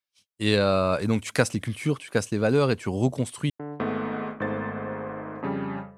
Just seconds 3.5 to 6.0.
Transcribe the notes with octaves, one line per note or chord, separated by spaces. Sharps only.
D3
G#1 G#2 A3 B3
G#1 G#2 A3 B3 C5 A6
F2 C#3 G3